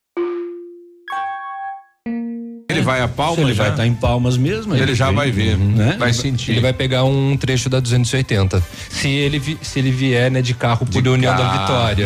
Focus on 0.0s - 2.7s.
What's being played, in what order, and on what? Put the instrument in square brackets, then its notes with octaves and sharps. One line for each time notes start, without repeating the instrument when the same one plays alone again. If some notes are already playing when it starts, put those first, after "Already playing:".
[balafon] F4
[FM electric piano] G5 C#6 G#6
A#3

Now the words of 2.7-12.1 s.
Ele vai a Palmas, Se ele já. vai estar em Palmas mesmo. ele já vem, vai ver, uhum, né? vai sentir. Ele vai pegar um trecho da 280. Se ele vi- se ele vier né de carro por De União da carro, Vitória.